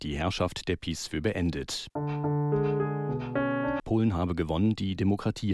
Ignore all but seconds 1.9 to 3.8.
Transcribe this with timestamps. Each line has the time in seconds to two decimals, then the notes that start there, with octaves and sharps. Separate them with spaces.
1.95 D3
2.24 D3
2.52 G#3
2.80 G#4
3.08 B2
3.35 C#4
3.64 D4